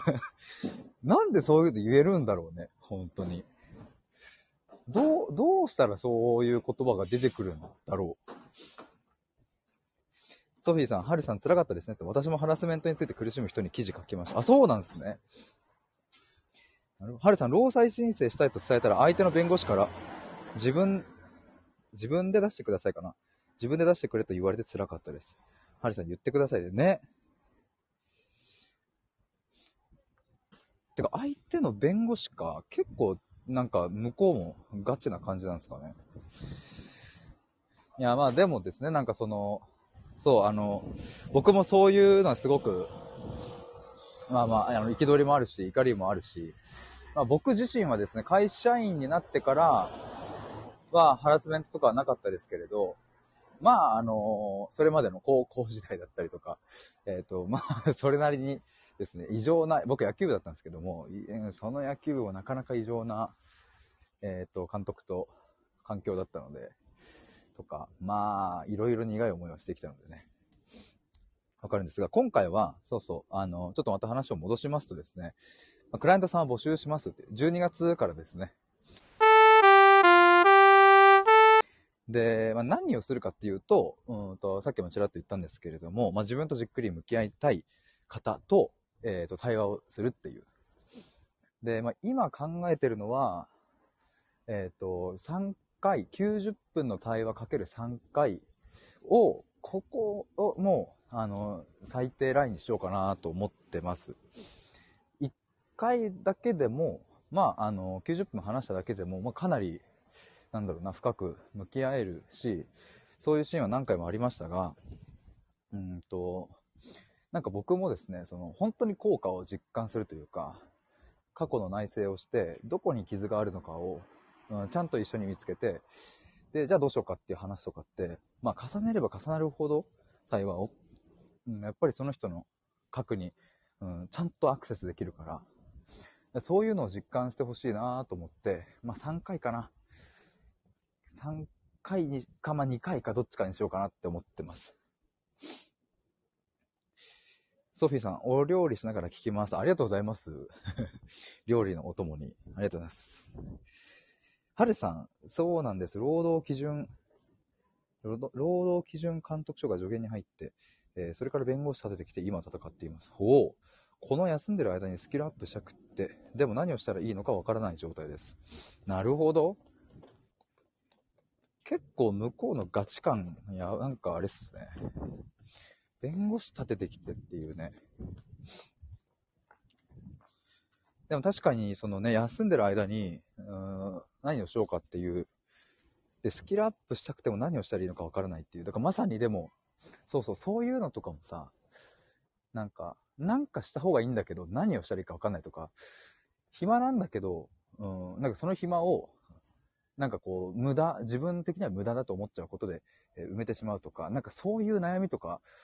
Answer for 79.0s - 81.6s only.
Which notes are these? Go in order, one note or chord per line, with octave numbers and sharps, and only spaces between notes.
A4
G4
F4
G4
A4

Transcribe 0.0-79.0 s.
なんでそういうこと言えるんだろうね。本当に。どう、どうしたらそういう言葉が出てくるんだろう。ソフィーさん、ハルさん辛かったですねって、私もハラスメントについて苦しむ人に記事書きました。あ、そうなんですね。なるほど。ハルさん、労災申請したいと伝えたら、相手の弁護士から、自分、自分で出してくださいかな。自分で出してくれと言われて辛かったです。ハルさん、言ってくださいでね。てか、相手の弁護士か、結構、なんか、向こうもガチな感じなんですかね。いや、まあでもですね、なんかその、そう、あの、僕もそういうのはすごく、まあまあ、あの、憤りもあるし、怒りもあるし、まあ僕自身はですね、会社員になってからは、ハラスメントとかはなかったですけれど、まあ、あの、それまでの高校時代だったりとか、えっ、ー、と、まあ、 それなりにですね、異常な、僕野球部だったんですけども、その野球部はなかなか異常な、えっ、ー、と、監督と環境だったので、とか、まあ、いろいろ苦い思いをしてきたのでね。わかるんですが、今回は、そうそう、あの、ちょっとまた話を戻しますとですね、クライアントさんを募集しますって、12月からですね。